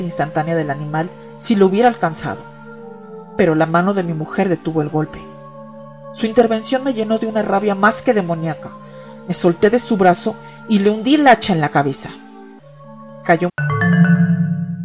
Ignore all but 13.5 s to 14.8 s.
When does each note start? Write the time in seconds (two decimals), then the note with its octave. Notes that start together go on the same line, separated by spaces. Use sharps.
13.58 D3
13.70 A2
13.81 F3
13.93 E3
14.05 D3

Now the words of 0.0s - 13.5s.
instantánea del animal si lo hubiera alcanzado. Pero la mano de mi mujer detuvo el golpe. Su intervención me llenó de una rabia más que demoníaca. Me solté de su brazo y le hundí el hacha en la cabeza. Cayó